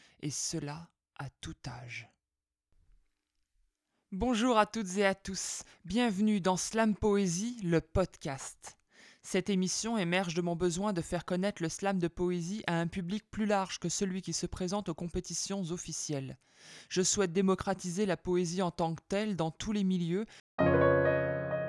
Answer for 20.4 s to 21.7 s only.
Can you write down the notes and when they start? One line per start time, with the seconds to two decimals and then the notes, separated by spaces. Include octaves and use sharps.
20.58 F2 C#3 F3 D#5
20.66 C#5
20.74 B4
20.81 C#5
21.05 D#5
21.51 D#5